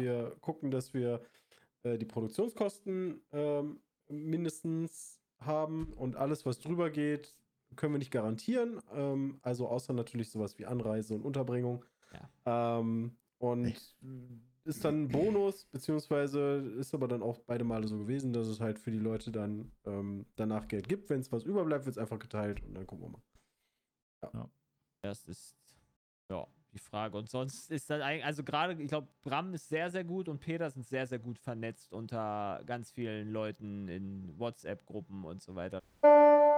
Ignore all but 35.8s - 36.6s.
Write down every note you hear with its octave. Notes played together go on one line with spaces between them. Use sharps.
D4